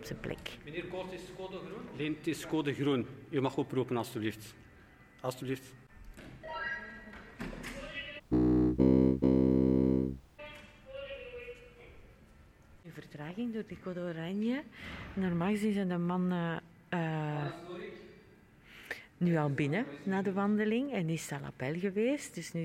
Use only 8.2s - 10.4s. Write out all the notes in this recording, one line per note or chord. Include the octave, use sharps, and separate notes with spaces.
B1
C2
C2